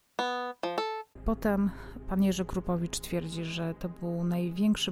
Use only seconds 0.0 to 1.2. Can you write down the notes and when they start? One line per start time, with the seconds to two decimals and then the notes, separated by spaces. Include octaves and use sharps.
0.19 B3
0.63 F3
0.78 A4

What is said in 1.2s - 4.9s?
potem pan Jerzy Krupowicz twierdzi, że to był największy